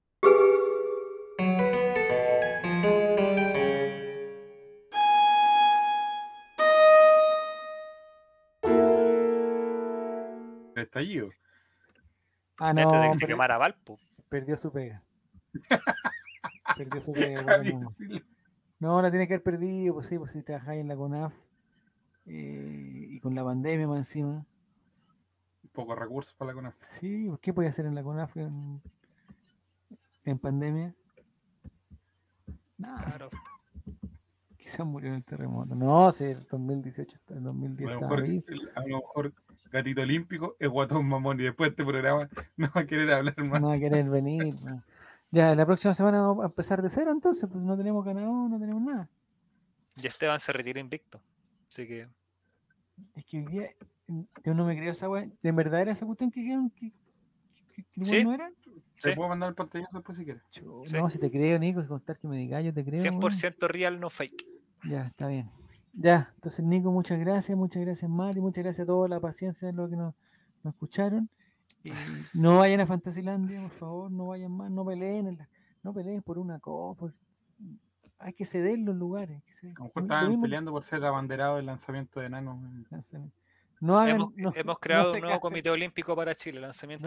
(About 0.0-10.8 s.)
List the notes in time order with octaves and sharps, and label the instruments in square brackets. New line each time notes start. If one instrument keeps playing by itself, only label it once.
[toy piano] G4 G#4 B4 G#5
[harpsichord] F#3
B4
B3
A4
B2
G#5
F3
G#3
G3
G5
C#3
[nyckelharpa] G#5
D#5
[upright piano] A#3 E4 F#4 A4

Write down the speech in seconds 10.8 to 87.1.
el estallido. Ah, Antes no, de que se per- quemara Valpo. perdió su pega. perdió su pega. No, la tiene que haber perdido, pues sí, pues si trabajáis en la CONAF eh, y con la pandemia más encima. Pocos recursos para la CONAF. Sí, ¿qué podía hacer en la CONAF en, en pandemia? Nada, Claro. quizás murió en el terremoto. No, sí, el 2018, está- el A 2010 lo, estaba mejor, ahí. el- a lo mejor Gatito Olímpico es guatón mamón y después de este programa no va a querer hablar más. No va a querer venir. no. Ya, la próxima semana vamos a empezar de cero, entonces, pues no tenemos ganado, no tenemos nada. Y Esteban se retira invicto. Así que Es que hoy día yo no me creo esa weá. ¿De verdad era esa cuestión que dijeron que, que, que Sí. no era? Te Sí. puedo mandar el pantallazo después si quieres. Chu, Sí. No, si te creo, Nico, es contar que me digas, yo te creo. weón. 100% real, no fake. Ya, está bien. Ya, entonces Nico, muchas gracias, muchas gracias Mati, muchas gracias a toda la paciencia de los que nos, nos escucharon. Y no vayan a Fantasilandia, por favor, no vayan más, no peleen, en la- no peleen por una cosa. por- Hay que ceder los lugares. hay que ceder. A lo mejor estaban peleando por ser abanderado del lanzamiento de enanos. en- No hagan, Hemos, no- hemos no creado un nuevo casen, comité olímpico para Chile, lanzamientos